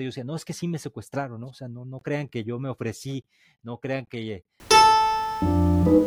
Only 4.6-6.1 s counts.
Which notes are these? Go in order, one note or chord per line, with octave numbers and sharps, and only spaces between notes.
A4
F2 F3 D4
G#3 D#4 B4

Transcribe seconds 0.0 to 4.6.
Yo decía, no, es que sí me secuestraron, ¿no? O sea, no, no crean que yo me ofrecí, no crean que